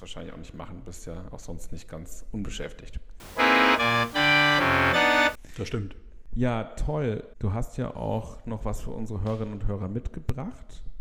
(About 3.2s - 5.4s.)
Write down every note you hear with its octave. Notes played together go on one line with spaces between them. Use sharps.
A#3 C4 D#4 E4 G#4 B4
A#2 D5 G#5
D3 D5 G5 B5
F2 C3 C4 C#4
B3 D4 D#4 F#5 A6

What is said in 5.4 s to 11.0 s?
Das stimmt. Ja, toll. Du hast ja auch noch was für unsere Hörerinnen und Hörer mitgebracht.